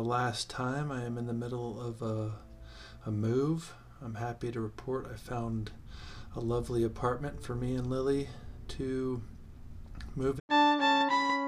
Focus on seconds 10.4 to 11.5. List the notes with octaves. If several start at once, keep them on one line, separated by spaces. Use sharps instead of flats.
D4 A5
C#4 A5
C#4 B5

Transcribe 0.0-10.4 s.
last time, I am in the middle of a, a move. I'm happy to report I found a lovely apartment for me and Lily to move